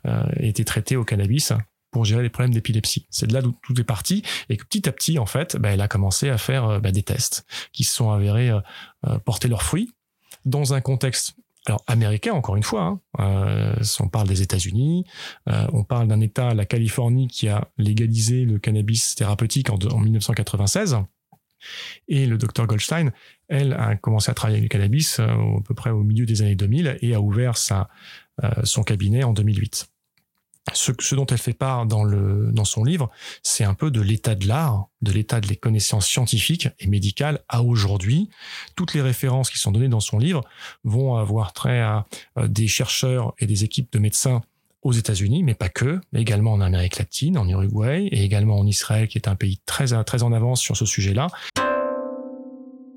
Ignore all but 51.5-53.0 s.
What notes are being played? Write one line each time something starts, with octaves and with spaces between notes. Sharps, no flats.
B3 C4 D4 E4 G4 C5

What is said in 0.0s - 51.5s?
été traité au cannabis pour gérer les problèmes d'épilepsie. C'est de là d'où tout est parti et que petit à petit, en fait, bah, elle a commencé à faire euh, bah, des tests qui se sont avérés euh, euh, porter leurs fruits dans un contexte alors américain encore une fois. Hein, on parle des États-Unis, on parle d'un État, la Californie, qui a légalisé le cannabis thérapeutique en, en 1996. Et le docteur Goldstein, elle, a commencé à travailler avec le cannabis à peu près au milieu des années 2000 et a ouvert sa, son cabinet en 2008 ce, dont elle fait part dans, le, dans son livre, c'est un peu de l'état de l'art, de l'état des connaissances scientifiques et médicales à aujourd'hui. Toutes les références qui sont données dans son livre vont avoir trait à des chercheurs et des équipes de médecins aux États-Unis, mais pas que, mais également en Amérique latine, en Uruguay et également en Israël, qui est un pays très très en avance sur ce sujet-là,